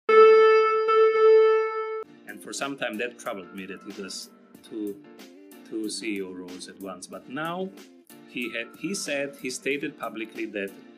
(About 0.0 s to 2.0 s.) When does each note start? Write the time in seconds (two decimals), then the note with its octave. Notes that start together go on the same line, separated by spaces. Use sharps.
0.09 A4
0.88 A4
1.14 A4